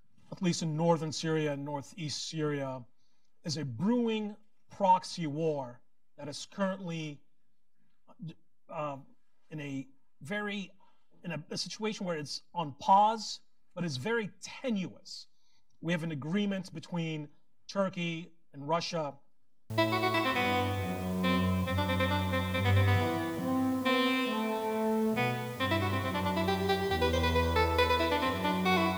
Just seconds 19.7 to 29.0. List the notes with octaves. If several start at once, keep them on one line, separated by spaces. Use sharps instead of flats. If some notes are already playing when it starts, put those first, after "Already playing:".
Already playing: A2
E4
F#4
F#4
E4
C4
G2 B3
F#2
C4
F#2 C4
D4
C4
C4
D4
C4
G2 C4
B3
C4
B3
E3
C4
B3 C4
A3
B2 B3
G2 C4
E4
F#4
C4
F#2 C4
D4
D4
E4
G4
G4
E2 G4
B4
C5
B4
B4
A4
B4
B4
E4
D4
F#2 C4
D4
F#4
E4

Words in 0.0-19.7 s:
at least in northern Syria and northeast Syria, is a brewing proxy war that is currently uh, in a very in a, a situation where it's on pause, but it's very tenuous. We have an agreement between Turkey and Russia